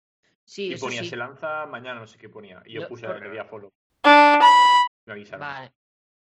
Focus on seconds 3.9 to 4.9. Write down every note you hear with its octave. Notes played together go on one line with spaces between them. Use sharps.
D4
B5